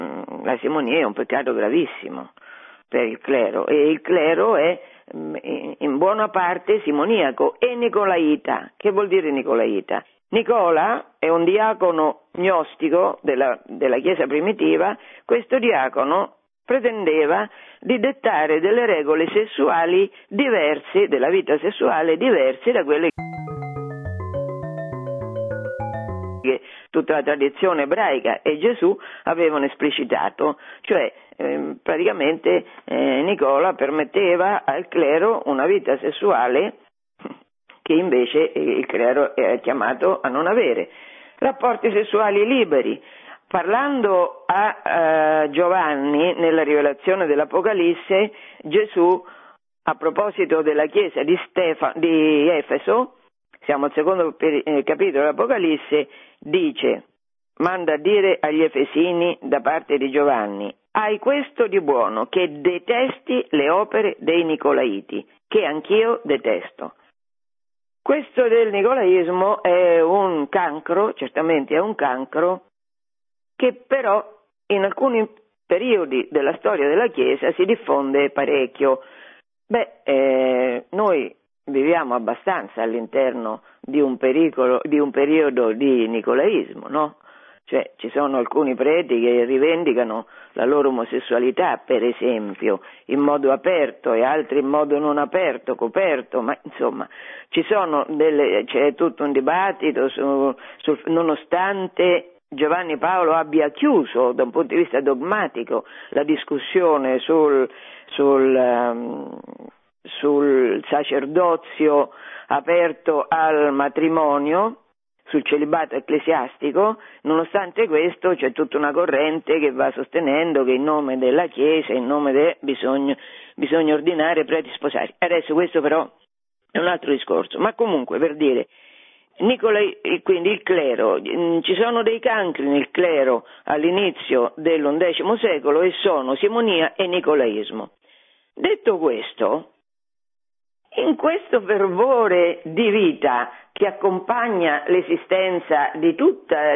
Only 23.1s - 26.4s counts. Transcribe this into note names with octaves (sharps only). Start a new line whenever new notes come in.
E3 F#5
D#3 F#5
D#3 A4
C#3
F#5
C#3 A4
D#5
F#2 D#5
F#4
C#3 C#5
F#4
D#3 E5
E5
C3 F#4
C#5
A2 F#4
C#5
A2 C5
C5
A2 G#5
A2 E5
F#2 F#4
F#4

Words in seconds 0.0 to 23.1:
la simonia è un peccato gravissimo per il clero e il clero è mm, in buona parte simoniaco e nicolaita. Che vuol dire nicolaita? Nicola è un diacono gnostico della, della Chiesa primitiva, questo diacono pretendeva di dettare delle regole sessuali diverse, della vita sessuale diverse da quelle